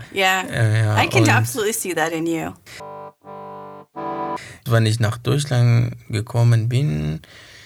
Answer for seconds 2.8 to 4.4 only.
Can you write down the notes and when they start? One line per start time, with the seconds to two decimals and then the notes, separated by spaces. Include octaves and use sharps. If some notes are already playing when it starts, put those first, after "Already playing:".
Already playing: G2 D3 G3
3.22 G2 D3 G3
3.95 E2 D3 G3 B3 E4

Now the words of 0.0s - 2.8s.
Yeah. Äh, ja, I can und- absolutely see that in you.